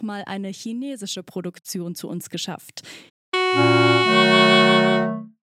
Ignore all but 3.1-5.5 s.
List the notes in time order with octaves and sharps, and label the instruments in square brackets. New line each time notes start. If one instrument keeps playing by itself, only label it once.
[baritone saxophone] F#4
[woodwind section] A#2 C#4
D#3 F#3 A3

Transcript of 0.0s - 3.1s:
mal eine chinesische Produktion zu uns geschafft.